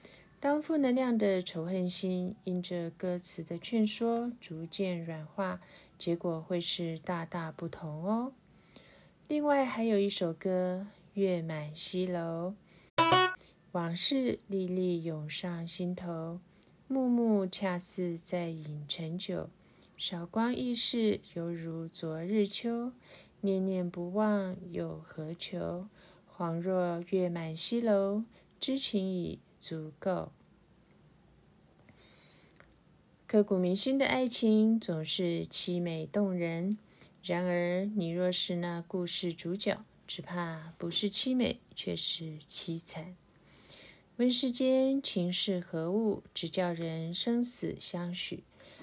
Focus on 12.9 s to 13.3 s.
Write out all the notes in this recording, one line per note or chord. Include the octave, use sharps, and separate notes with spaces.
E4
F#4